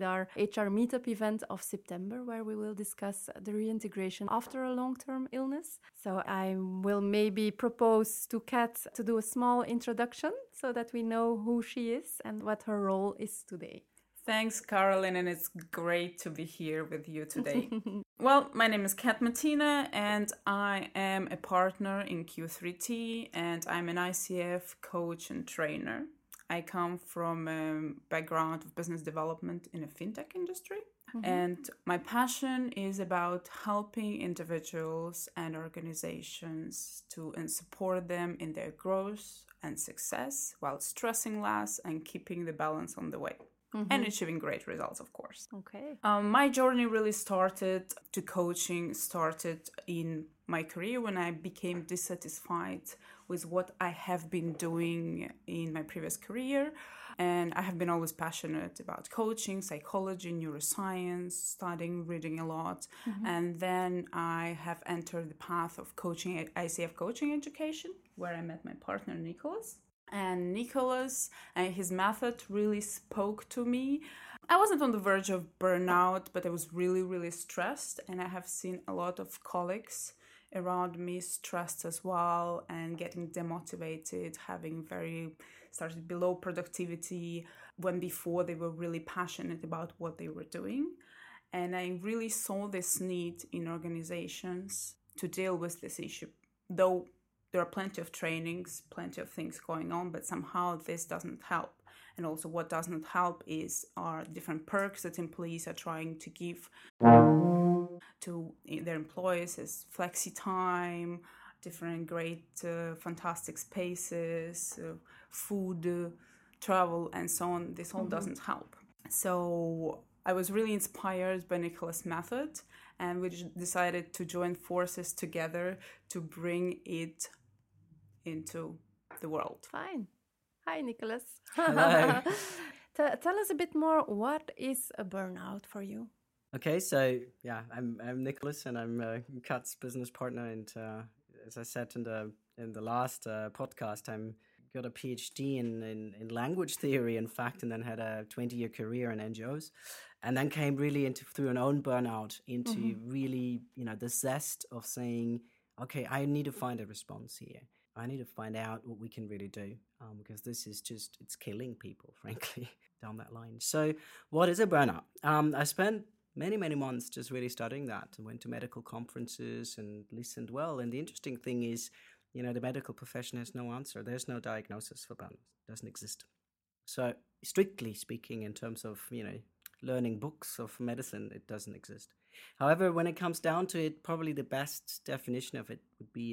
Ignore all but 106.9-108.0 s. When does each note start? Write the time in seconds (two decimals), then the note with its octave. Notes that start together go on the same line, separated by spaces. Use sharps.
107.02 A#2 D#3
107.40 F3